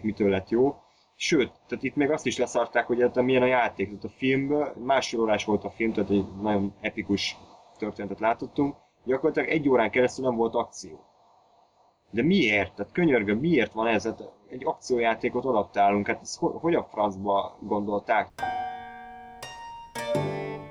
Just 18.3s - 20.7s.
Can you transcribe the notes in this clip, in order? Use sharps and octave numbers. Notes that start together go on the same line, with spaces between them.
A#3 F#5 G6
A#5
A#3 D5 C#7
G2 D3 G3 A3